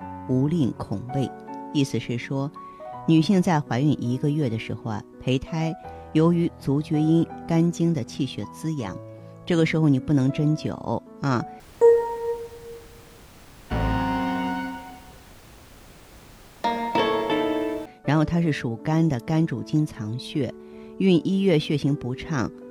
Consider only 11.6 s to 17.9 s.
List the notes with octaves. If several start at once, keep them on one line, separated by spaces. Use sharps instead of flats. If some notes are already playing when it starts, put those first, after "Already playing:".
A#4
A1 F#2 C4 F#5 A#5
A#3
A#3 E4 A4 C#5
D#4 E4 A4